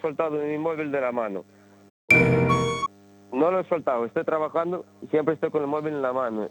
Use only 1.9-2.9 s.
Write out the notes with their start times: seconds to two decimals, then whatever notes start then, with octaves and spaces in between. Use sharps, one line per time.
2.11 F1 B1 E3 A#4 D7
2.49 C#6